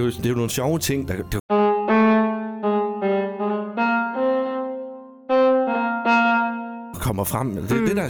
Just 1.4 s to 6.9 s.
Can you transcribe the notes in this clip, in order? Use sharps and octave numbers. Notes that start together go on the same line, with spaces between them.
G#3
A3
G#3
G3
G#3
A#3
C4
C4
A#3
A#3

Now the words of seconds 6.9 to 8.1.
kommer frem. Det mm. det, der er